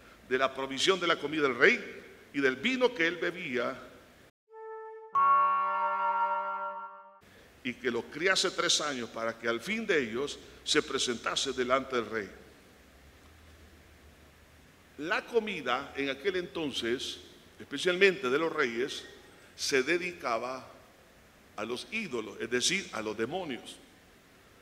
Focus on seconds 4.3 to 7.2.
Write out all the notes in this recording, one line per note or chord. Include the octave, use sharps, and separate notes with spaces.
A4
G3 D5 A#5 C#6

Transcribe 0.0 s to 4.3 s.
de la provisión de la comida del rey y del vino que él bebía,